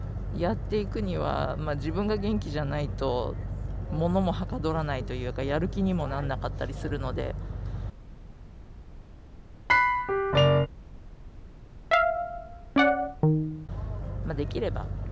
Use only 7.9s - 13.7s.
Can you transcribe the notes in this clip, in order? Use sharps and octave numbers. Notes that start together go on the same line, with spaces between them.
B5 F#6 B6 C7
G4
F#1 D5 F7
E5 F5
C#4 D5 F#5
D#3